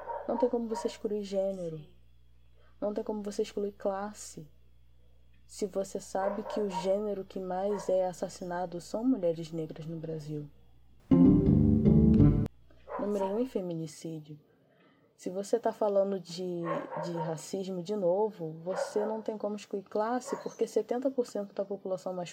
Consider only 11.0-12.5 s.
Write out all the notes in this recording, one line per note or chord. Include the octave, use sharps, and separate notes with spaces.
E3 F3 C4
D#1 D#2 G3 D4
D2 G2
D2 E3 G3 A3
G#1 G2 D3
A2